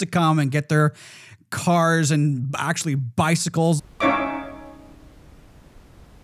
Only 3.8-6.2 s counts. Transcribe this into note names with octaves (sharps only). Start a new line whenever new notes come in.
C#4 D#4 C#5 E5 D6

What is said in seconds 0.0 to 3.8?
to come and get their cars and actually bicycles